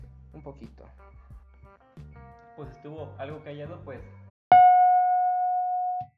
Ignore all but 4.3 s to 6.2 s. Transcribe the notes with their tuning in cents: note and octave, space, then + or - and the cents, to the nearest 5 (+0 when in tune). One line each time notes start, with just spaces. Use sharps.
F#5 -30